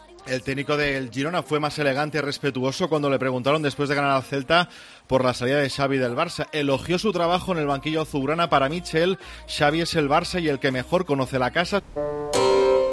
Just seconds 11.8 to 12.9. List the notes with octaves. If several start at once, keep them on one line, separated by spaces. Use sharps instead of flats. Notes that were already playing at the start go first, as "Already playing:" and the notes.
D3
G2 G3 C4 A#4
C5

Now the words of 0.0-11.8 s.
El técnico del Girona fue más elegante y respetuoso cuando le preguntaron después de ganar al Celta por la salida de Xavi del Barça. Elogió su trabajo en el banquillo azulgrana. Para Michel, Xavi es el Barça y el que mejor conoce la casa.